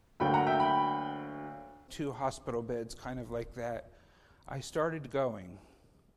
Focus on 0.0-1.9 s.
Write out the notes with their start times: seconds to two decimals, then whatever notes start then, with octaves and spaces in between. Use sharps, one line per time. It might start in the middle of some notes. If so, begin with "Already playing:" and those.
0.20 D2 D3 F#3 A#3 G5 B5
0.34 F#5 A#5
0.47 E5 G5
0.59 G5 B5